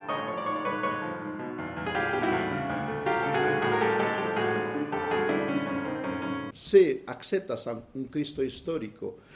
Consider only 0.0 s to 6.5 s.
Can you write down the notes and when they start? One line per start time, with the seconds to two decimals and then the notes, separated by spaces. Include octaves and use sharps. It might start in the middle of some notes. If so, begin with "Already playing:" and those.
Already playing: G2 E3 G5 A5
0.09 A1 C#5 D#5
0.28 F3 C#5
0.38 D5
0.46 G#2 C#5
0.56 D5
0.65 G#2 B4 C#5
0.83 G#3 B4 C#5
1.02 F3
1.21 G#2
1.39 B2
1.58 E2
1.77 E2
1.86 G#4
1.95 G3 F4 G4
2.13 B2 G4
2.22 E4 F#4
2.32 E2
2.51 C#3
2.70 D2
2.88 A3
3.06 F#3 F4 G4
3.23 C#3 A4
3.34 F#4 G#4
3.44 D2
3.62 A2 F#4 G#4
3.72 A#4
3.81 A1 G4 A4
3.99 G#3 G4 A4
4.18 F3 G4 A4
4.36 A2 F#4 G#4
4.56 A1
4.74 D3
4.92 F2 G4 A4
5.04 A4
5.11 F2 F#4 G#4
5.29 G3 D4 E4
5.48 D3 C#4
5.66 F2 C#4
5.85 D#3 C4
5.95 C4
6.04 F#2 C#4
6.22 F#2 C#4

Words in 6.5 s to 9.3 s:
Sí, aceptas a un Cristo histórico,